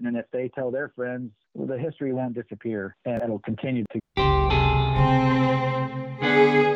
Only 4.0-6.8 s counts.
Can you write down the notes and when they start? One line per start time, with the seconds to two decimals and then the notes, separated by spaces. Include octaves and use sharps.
4.17 F#1 C#2 G4 C5
4.50 C3 G#4 A4
4.96 C#3 A3 C4
6.22 D3 B3 D4 G#4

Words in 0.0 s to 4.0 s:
And if they tell their friends, well, the history won't disappear and it'll continue to